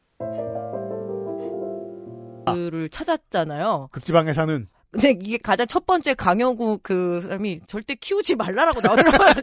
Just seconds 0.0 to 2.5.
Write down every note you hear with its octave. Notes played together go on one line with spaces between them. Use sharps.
A2 C5 E5
A#4 D5
A2
D5 F5
G3 C5 E5
A4 C5
G3
G4 A#4
G3 E4 G4
A#4
F4 A4
G3 F5
C5 E5
G3
A#2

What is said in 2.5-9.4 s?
말라미트를 찾았잖아요. 극지방에 사는 근데 이게 가장 첫 번째 강영구 그 사람이 절대 키우지 말라라고 나오더라고요.